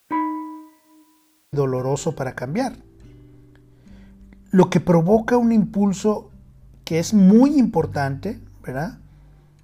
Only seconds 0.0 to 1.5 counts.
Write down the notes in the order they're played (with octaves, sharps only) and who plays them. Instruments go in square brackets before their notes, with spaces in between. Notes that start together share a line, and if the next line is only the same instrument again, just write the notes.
[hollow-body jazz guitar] D#4 B5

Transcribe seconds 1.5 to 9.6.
doloroso para cambiar lo que provoca un impulso que es muy importante, ¿verdad?